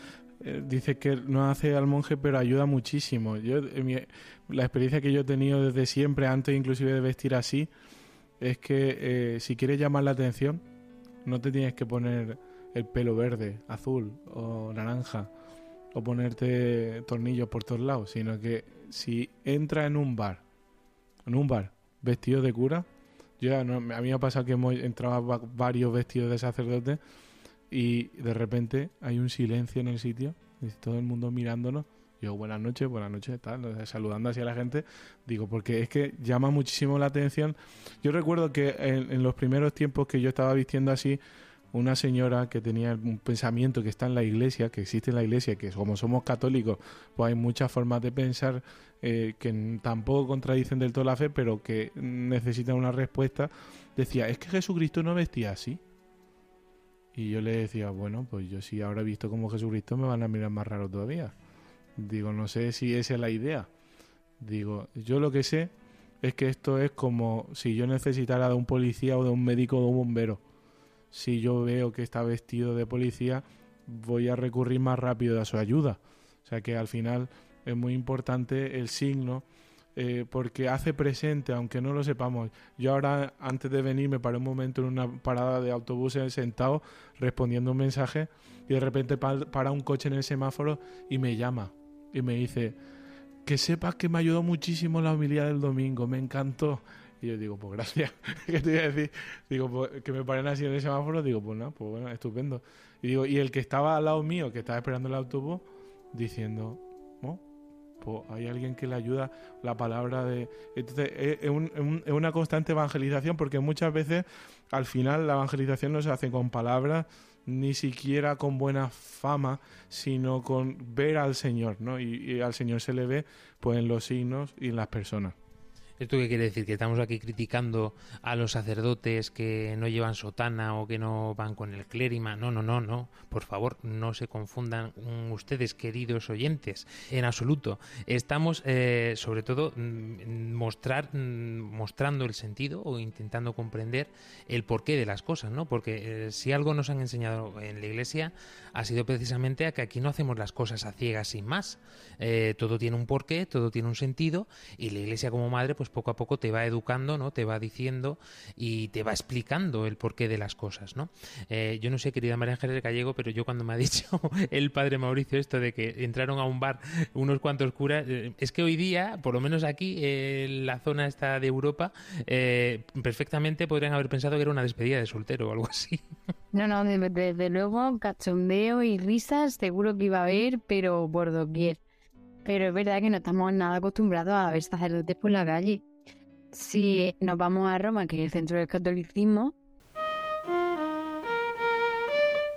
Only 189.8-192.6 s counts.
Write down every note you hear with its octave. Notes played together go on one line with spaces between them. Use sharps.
D#5
F4
D#4
A#4
A#4
D5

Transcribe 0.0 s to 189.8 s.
eh, dice que no hace al monje, pero ayuda muchísimo. Yo, mi- la experiencia que yo he tenido desde siempre, antes inclusive de vestir así, es que si quieres llamar la atención, no te tienes que poner el pelo verde, azul o naranja o ponerte tornillos por todos lados, sino que si entra en un bar, en un bar vestido de cura, yo ya no- a mí me ha pasado que hemos entrado varios vestidos de sacerdote y de repente hay un silencio en el sitio, y todo el mundo mirándonos. Yo, buenas noches, buenas noches, tal, saludando así a la gente. Digo, porque es que llama muchísimo la atención. Yo recuerdo que en, en los primeros tiempos que yo estaba vistiendo así, una señora que tenía un pensamiento que está en la iglesia, que existe en la iglesia, que como somos católicos, pues hay muchas formas de pensar eh, que tampoco contradicen del todo la fe, pero que necesitan una respuesta. Decía, es que Jesucristo no vestía así. Y yo le decía, bueno, pues yo si ahora he visto como Jesucristo me van a mirar más raro todavía. Digo, no sé si esa es la idea. Digo, yo lo que sé es que esto es como si yo necesitara de un policía o de un médico o de un bombero. Si yo veo que está vestido de policía, voy a recurrir más rápido a su ayuda. O sea que al final es muy importante el signo eh, porque hace presente, aunque no lo sepamos. Yo ahora, antes de venir, me paré un momento en una parada de autobuses sentado respondiendo un mensaje y de repente pa- para un coche en el semáforo y me llama y me dice que sepas que me ayudó muchísimo la humildad del domingo, me encantó. Y yo digo, pues gracias. ¿Qué te iba a decir? Digo, pues, que me paren así en el semáforo, digo, pues nada, pues bueno, estupendo. Y digo, y el que estaba al lado mío, que estaba esperando el autobús, diciendo, ¿no? Pues hay alguien que le ayuda la palabra de... Entonces, es, un- una constante evangelización porque muchas veces al final la evangelización no se hace con palabras, ni siquiera con buena fama, sino con ver al Señor, ¿no? Y al Señor se le ve pues en los signos y en las personas. ¿Esto qué quiere decir? ¿Que estamos aquí criticando a los sacerdotes que no llevan sotana o que no van con el clérima? No, no, no, no. Por favor, no se confundan ustedes, queridos oyentes. En absoluto. Estamos, eh, sobre todo, mm, mostrar, mm, mostrando el sentido o intentando comprender el porqué de las cosas, ¿no? Porque eh, si algo nos han enseñado en la iglesia ha sido precisamente a que aquí no hacemos las cosas a ciegas sin más. Eh, todo tiene un porqué, todo tiene un sentido y la iglesia como madre pues poco a poco te va educando, ¿no? Te va diciendo y te va explicando el porqué de las cosas, ¿no? Eh, yo no sé, querida María Ángeles Gallego, pero yo cuando me ha dicho el padre Mauricio esto de que entraron a un bar unos cuantos curas, eh, es que hoy día, por lo menos aquí, en la zona esta de Europa, eh, perfectamente podrían haber pensado que era una despedida de soltero o algo así. No, no, de- desde luego, cachondeo y risas seguro que iba a haber, pero por doquier. Pero es verdad que no estamos nada acostumbrados a ver sacerdotes por la calle. Si nos vamos a Roma, que es el centro del catolicismo,